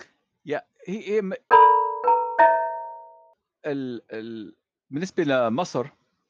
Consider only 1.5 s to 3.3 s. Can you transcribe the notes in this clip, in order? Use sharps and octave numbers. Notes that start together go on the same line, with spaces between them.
A4 A#4 D5 A#5 B5
B4 A#5
C#5 D#5 E5 A#5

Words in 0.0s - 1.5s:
يا هي